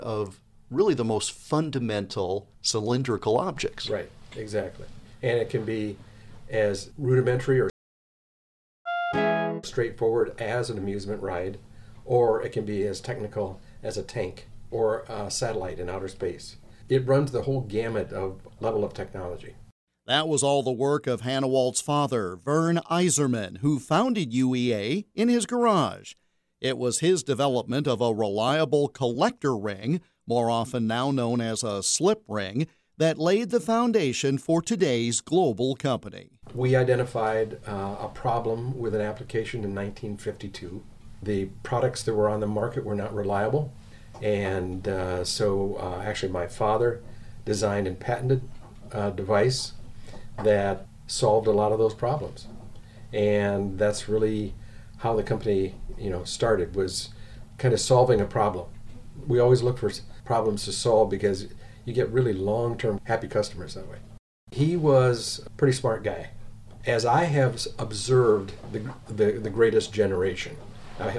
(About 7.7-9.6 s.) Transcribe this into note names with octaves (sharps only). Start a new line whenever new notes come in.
F5
E3 G#3 C#4 G#4 E5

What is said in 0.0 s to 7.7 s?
of really the most fundamental cylindrical objects. Right, exactly. And it can be as rudimentary or